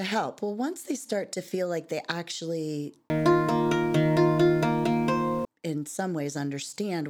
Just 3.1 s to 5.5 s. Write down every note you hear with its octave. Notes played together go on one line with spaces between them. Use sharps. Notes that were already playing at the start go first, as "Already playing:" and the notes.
Already playing: D#3 A#3 A#4
F4
A#3
A#4
D#3
F4
F4
A#3
A#3
C5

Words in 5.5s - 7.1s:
in some ways, understand